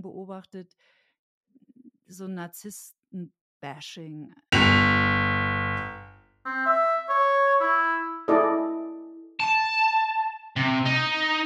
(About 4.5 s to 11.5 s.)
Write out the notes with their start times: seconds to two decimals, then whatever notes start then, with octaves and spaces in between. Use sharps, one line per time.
4.52 G1 F7
6.45 C4
6.66 E5
7.09 C#5
7.60 E4
8.28 E4 G#4 A4 D5 D#5
9.40 A5
10.56 C3
10.85 D#4